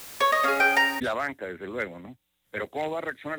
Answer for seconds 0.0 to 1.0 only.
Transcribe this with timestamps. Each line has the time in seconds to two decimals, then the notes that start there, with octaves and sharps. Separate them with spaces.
0.20 C#5
0.32 D#5
0.43 C#4 G#4 F5
0.60 G5
0.77 A#5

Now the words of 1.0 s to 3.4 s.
la banca, desde luego, ¿no? Pero cómo va a reaccionar